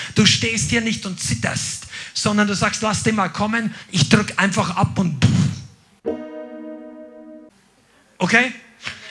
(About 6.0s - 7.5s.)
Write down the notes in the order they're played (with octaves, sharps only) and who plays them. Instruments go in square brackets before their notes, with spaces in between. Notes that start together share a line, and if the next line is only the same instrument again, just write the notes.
[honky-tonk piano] A#3 B3 D#4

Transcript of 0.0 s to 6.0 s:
Du stehst hier nicht und zitterst, sondern du sagst, lass den mal kommen, ich drück einfach ab und pff.